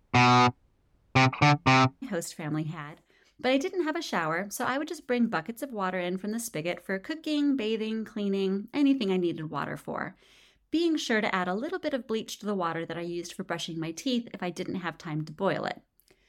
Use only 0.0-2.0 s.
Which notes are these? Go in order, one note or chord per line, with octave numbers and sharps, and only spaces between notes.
B2
C3
D3
C3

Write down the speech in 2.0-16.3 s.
host family had, but I didn't have a shower, so I would just bring buckets of water in from the spigot for cooking, bathing, cleaning, anything I needed water for, being sure to add a little bit of bleach to the water that I used for brushing my teeth if I didn't have time to boil it.